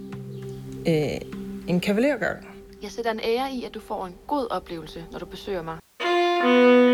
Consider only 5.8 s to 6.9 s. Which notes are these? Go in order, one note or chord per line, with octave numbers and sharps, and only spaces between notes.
F4
B3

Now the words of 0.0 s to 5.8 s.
øh, en kavalergang. Jeg sætter en ære i, at du får en god oplevelse, når du besøger mig,